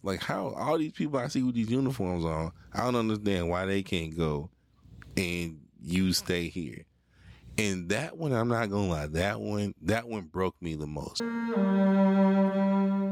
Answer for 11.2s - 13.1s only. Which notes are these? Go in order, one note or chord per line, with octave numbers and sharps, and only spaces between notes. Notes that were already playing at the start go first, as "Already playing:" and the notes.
Already playing: A#3
G3
G3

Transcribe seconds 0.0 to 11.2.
Like how all these people I see with these uniforms on, I don't understand why they can't go and you stay here. And that one, I'm not gonna lie, that one, that one broke me the most,